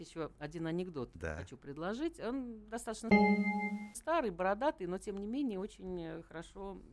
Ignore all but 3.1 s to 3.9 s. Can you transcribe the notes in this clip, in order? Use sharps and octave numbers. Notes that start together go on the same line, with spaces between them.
G3 G#3 G#4 C7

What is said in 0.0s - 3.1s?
еще один анекдот Да. хочу предложить. Он достаточно